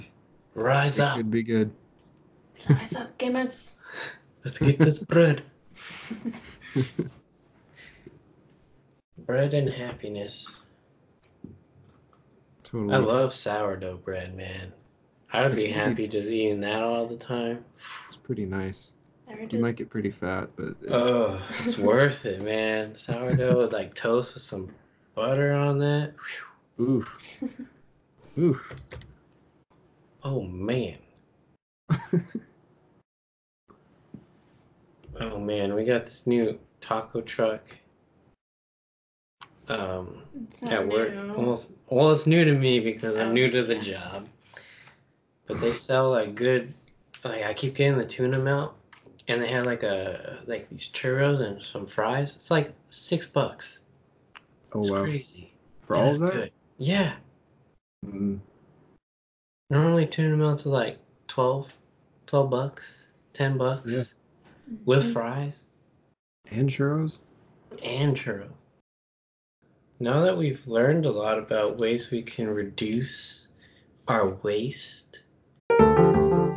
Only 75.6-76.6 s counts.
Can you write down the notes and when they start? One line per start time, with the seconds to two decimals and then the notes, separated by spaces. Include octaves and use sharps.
75.70 A#4
75.79 D2 A4
75.96 D3 F3 G4
76.14 D2 G4
76.31 D3 F3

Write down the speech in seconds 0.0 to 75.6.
Rise It up. could be good. Rise up, gamers. Let's get this bread. bread and happiness. Totally. I love sourdough bread, man. I would It's be pretty- happy just eating that all the time. It's pretty nice. There it You is. might get pretty fat, but Oh, it's worth it, man. Sourdough with like toast with some butter on that. Oof, oof. Oh man. oh man, we got this new taco truck. Um, It's not at work. new. Almost well, it's new to me because I'm new to the yeah. job. But they sell like good. Like I keep getting the tuna melt, and they have like a like these churros and some fries. It's like six bucks. Oh It's wow! crazy. For And all of that? good. Yeah. Mm, Normally tuna melts are like 12, 12 bucks, 10 bucks. Yeah. With Mhm. fries and churros. and churros. Now that we've learned a lot about ways we can reduce our waste